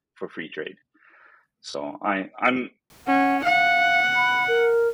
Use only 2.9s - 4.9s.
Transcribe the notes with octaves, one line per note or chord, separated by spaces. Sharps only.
C#4 F#5
F5 F#5
B5
A#4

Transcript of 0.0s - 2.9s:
for Freetrade. So I, I'm